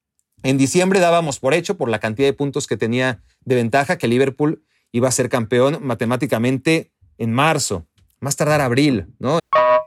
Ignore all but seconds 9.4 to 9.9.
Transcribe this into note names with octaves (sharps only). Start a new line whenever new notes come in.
D#5 B5 C#6